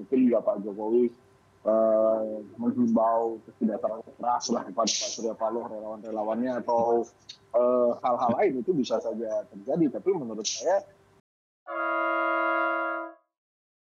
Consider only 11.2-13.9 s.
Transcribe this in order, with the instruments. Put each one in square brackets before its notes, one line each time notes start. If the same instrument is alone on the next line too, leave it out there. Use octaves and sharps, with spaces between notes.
[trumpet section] E4 C#5 D#5 F5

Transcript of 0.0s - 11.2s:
Mungkin juga Pak Jokowi uh, menghimbau ketidaktaran keras lah kepada Pak Surya Paloh relawan-relawannya atau hal-hal uh, lain. Itu bisa saja terjadi. Tapi menurut saya